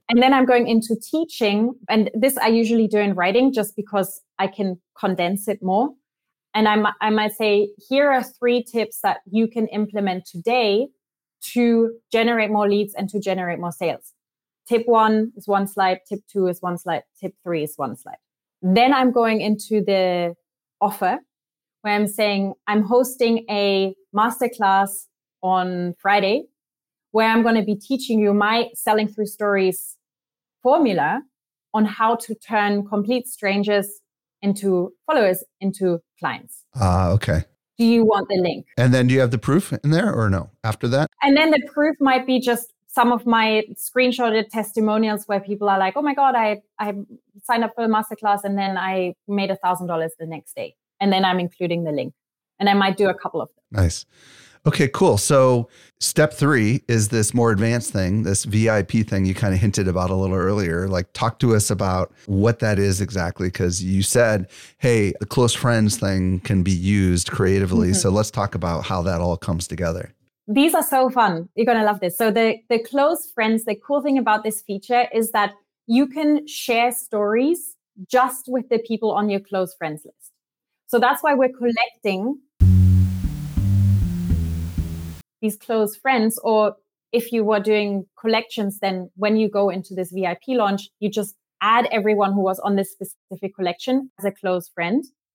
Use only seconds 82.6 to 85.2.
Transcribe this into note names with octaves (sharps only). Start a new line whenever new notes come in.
F#2
D3
G2
F3
E2
E2